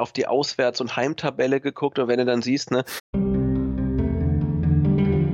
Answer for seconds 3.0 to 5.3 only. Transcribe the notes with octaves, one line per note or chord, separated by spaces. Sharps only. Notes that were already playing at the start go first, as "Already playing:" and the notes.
C2 G3
C3
C2
C3
E2 A3
D3
E2
D3
E2 G3
G3
D3
F3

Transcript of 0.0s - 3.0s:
auf die Auswärts- und Heimtabelle geguckt. Und wenn du dann siehst, ne,